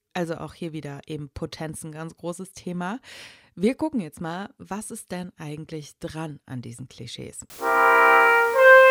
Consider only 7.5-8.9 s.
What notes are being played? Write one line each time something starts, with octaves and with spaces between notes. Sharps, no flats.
C4 E4 G4 A#4
C5